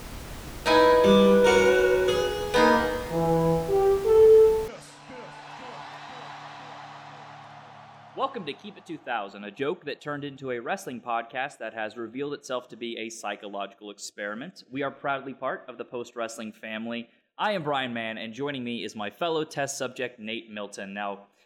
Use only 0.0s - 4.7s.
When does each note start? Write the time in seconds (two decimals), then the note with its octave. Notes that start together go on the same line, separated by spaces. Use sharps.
0.66 D#4 E4 B4 G#5
1.04 G3
1.44 C#4 F#4 A#4
2.08 G#4
2.54 A#3 B3 D#4 G#4
3.10 E3
3.69 G4
4.05 A4